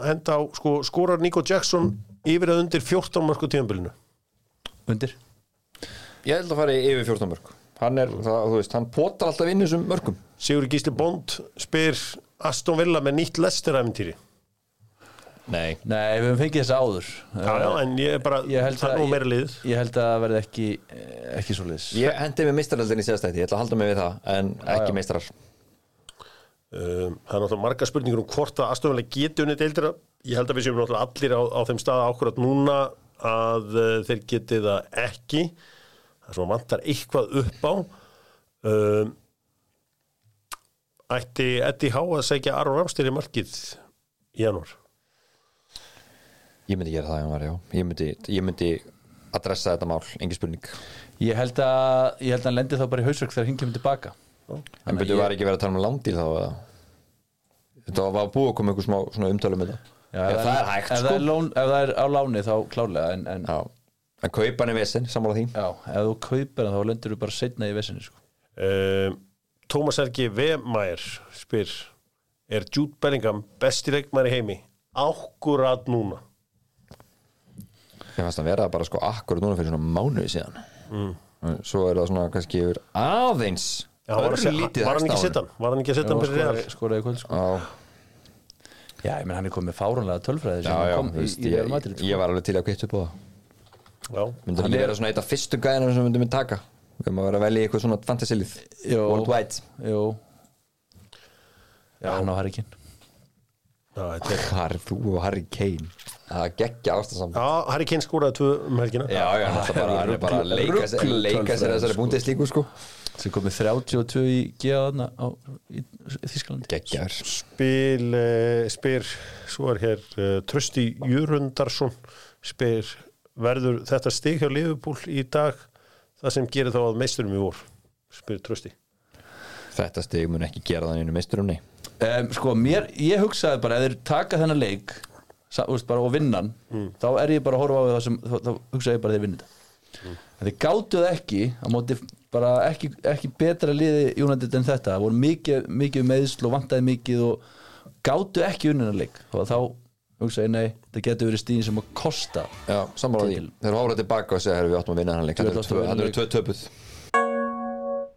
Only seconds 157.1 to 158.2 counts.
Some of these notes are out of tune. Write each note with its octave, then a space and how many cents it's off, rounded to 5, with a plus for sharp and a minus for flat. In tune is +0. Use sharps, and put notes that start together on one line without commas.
A#3 +0 C#5 +0 F#5 +0